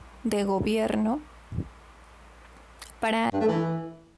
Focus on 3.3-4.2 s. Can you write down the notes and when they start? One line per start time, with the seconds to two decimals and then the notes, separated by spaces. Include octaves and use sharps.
3.33 G2
3.41 A3
3.48 E3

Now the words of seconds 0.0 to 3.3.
de gobierno, para